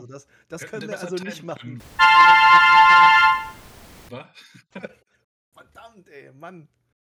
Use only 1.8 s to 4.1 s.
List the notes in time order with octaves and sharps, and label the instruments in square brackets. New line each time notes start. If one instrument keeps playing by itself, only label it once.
[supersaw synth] A5 C6 F6